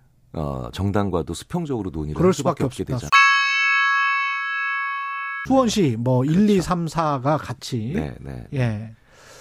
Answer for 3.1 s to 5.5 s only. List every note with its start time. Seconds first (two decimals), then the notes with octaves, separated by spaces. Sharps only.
3.12 C#6 E6 G#6 C#7 E7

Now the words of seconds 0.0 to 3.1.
어, 정당과도 수평적으로 논의를 그럴 수밖에, 수밖에 없게 되잖아요.